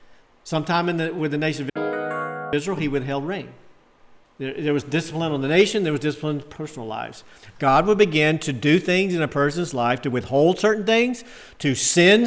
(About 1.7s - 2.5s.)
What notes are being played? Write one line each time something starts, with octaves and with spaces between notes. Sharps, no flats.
D#3 G#3 B3 D#4 F5 G#5
D#5 F#5
C#5 F5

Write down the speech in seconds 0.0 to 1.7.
Sometime in the, with the nation of